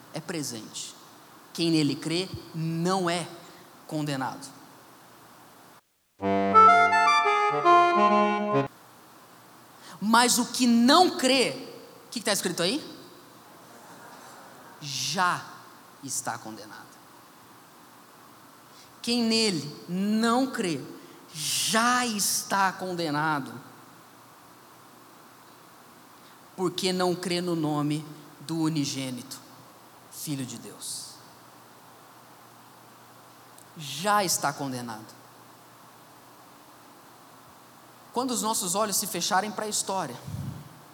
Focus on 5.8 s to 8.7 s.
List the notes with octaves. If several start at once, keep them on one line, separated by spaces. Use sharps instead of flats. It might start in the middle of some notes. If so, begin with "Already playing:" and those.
G2
A4
F5
A5
D6
G#4
D3
F4
G#3
G#3
C#3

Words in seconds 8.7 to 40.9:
Mas o que não crê, o que está escrito aí? Já está condenado. Quem nele não crê, já está condenado, porque não crê no nome do unigênito, Filho de Deus. Já está condenado. Quando os nossos olhos se fecharem para a história